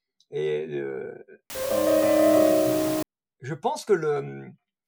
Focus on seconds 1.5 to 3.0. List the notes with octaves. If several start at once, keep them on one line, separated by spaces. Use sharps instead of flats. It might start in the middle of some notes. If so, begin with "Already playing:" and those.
C5
C#5
G#2 C5 D5
C#5 D#5
G#2 D5 E5
D#5
E5
F#3 C#5 D#5
C#3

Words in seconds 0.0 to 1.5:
Et euh,